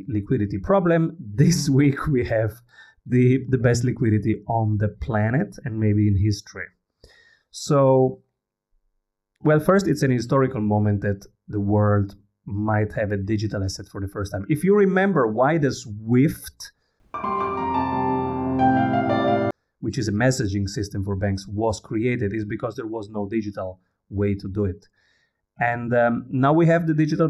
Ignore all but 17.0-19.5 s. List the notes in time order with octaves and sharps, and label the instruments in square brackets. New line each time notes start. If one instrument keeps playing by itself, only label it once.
[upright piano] D6
G3 C6
F2 D6
F2 A#5
C3 A5
G3
F2
F2
C3
A2 G5
G3 F5
A2 F5
G3 D5
A2 F5